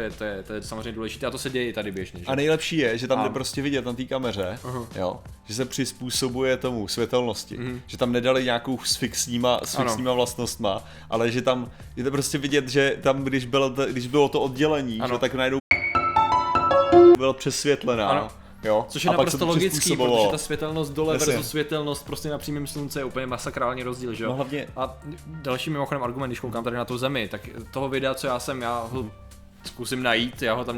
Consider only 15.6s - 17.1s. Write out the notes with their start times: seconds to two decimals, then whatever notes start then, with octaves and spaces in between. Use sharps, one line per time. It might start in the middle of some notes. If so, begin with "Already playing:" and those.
15.71 C#7
15.95 E6
16.16 A5
16.32 B5
16.55 E6
16.71 C#5
16.92 F4